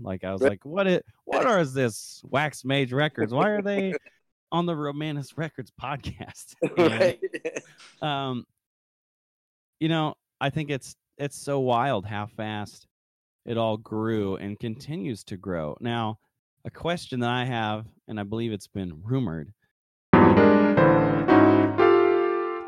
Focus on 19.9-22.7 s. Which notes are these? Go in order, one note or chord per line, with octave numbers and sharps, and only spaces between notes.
F2 G#2 E3 F#3 G3 B3
G3 G#3 D4 G4 A#4
A1 D3 E3 C5 B5
G#2 C#4 D#4 E4 F#4
F4 G4 A4 F5